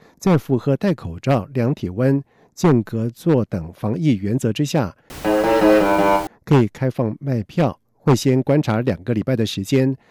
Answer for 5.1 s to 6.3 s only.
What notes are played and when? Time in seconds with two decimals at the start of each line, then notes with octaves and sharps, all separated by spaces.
5.25 G#2
5.44 A2
5.61 G#2
5.80 G2
5.98 G2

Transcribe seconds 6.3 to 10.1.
可以开放卖票。会先观察两个礼拜的时间，